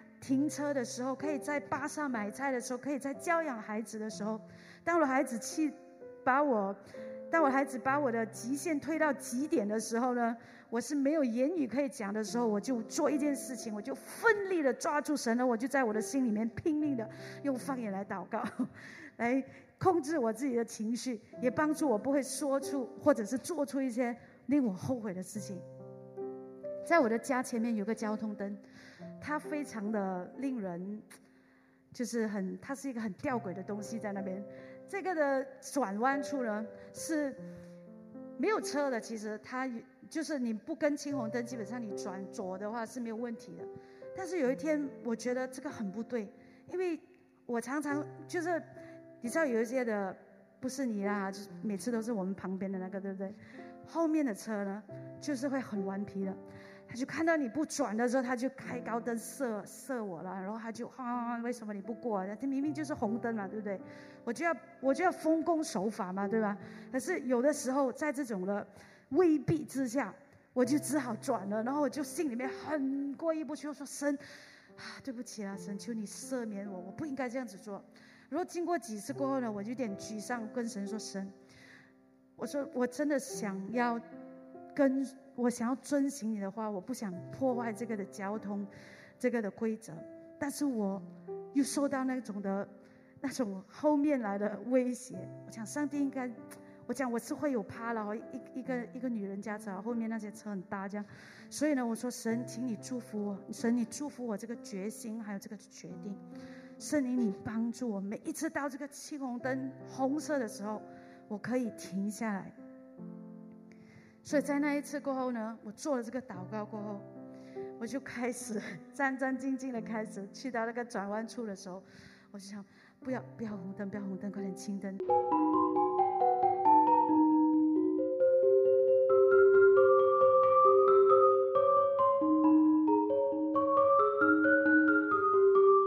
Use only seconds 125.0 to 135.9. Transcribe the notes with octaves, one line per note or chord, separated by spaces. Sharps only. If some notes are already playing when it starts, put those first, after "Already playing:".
Already playing: F#4
B4 G#5
D#4 B5
F#4 C6
F#4 G#5
F#4 G5
B4 F#5
F#4 G5
D#4 A5
B4 A#5
D#4
D#4
D#4
F#4
C5
C5
G4
C5
C5
G4 E6
G4 F6
G4 F6
C5 D6
C5 D6
C5 D6
C5 D6
G4 D#6
G4 E6
C5 D#6
C5
C#5 D6
C#5
C#5 C6
D#4
D#4 B5
D#4
G#4 A#5
C#5
D#4
C#5 C#6
C#5 D6
G#4 E6
D#4 F6
C#5 F#6
D#4 F#6
G#4 F6
G4 D#6
G4
G4 D6